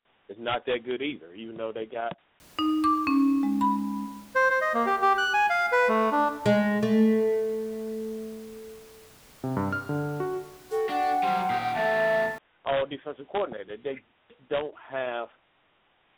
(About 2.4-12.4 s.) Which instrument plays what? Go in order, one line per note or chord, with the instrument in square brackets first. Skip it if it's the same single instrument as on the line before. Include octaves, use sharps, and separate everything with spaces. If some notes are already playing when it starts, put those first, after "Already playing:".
[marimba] D#4
D6
C#4
G#3
B5
[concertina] C5
C5
D#5
A#3
G4
G4
F#6
G#5
F5
B4
A3
D4
[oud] G#3
A3
[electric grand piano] C3
G2
F6
D3
F#4
[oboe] F#4 [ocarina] A4 [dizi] G5
[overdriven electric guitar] D4 [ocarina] F#5
[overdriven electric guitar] F#3 G3 [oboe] C5
[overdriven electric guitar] A#2 G4 [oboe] D#4
[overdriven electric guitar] E2 A3 [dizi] E5 [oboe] A5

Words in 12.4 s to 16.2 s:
all defensive coordinator. They don't have.